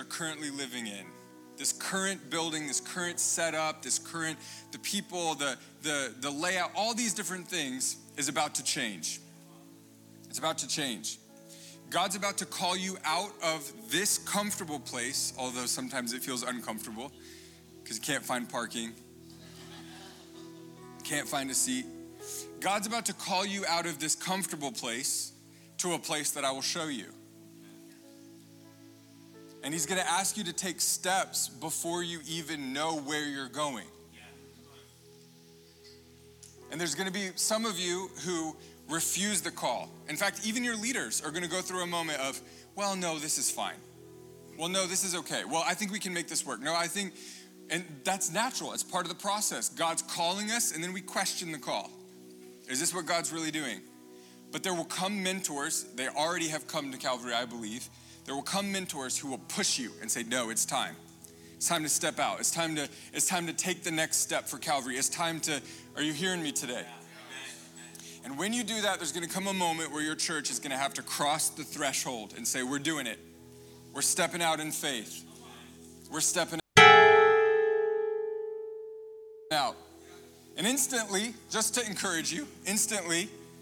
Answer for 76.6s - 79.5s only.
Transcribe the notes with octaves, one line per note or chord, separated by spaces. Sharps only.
G#4 A4 E5 F#5 G5